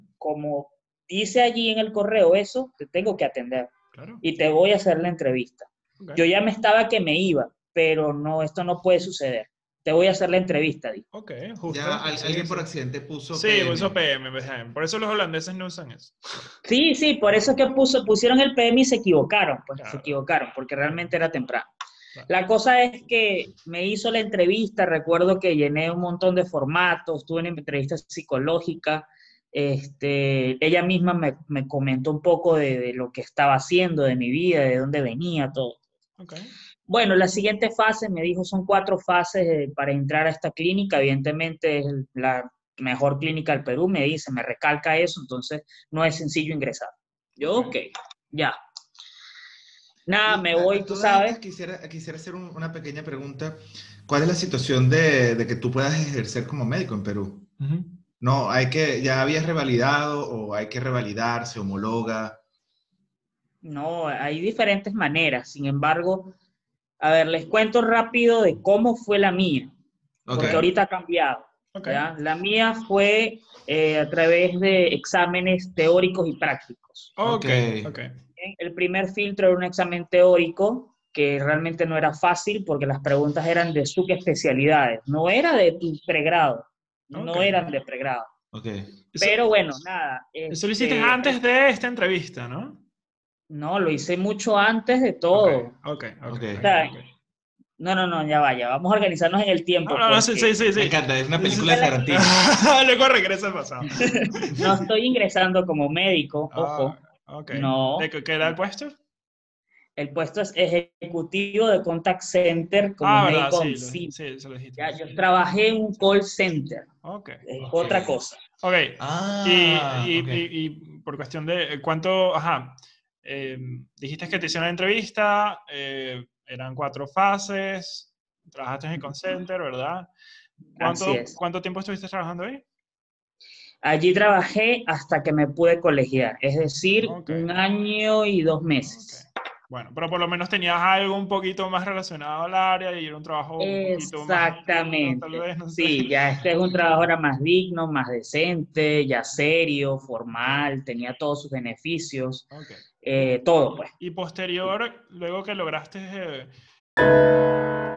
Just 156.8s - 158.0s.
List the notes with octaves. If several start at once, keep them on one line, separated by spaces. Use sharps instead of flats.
C#2 A3 D#4 B4 G#6 A6